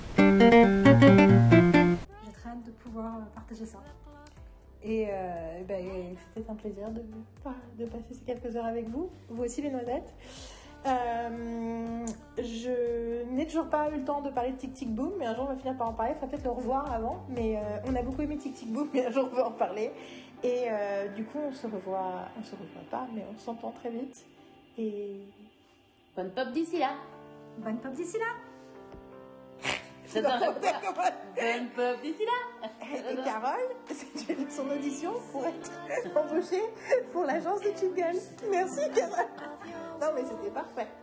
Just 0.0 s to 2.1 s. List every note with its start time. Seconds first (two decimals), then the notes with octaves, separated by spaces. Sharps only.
0.18 G3 D4
0.40 A#3
0.52 A#3
0.63 G3
0.85 A#2 C#4
1.02 C#4
1.07 G3
1.18 D4
1.29 A#2
1.52 F3 E4
1.74 F3 D4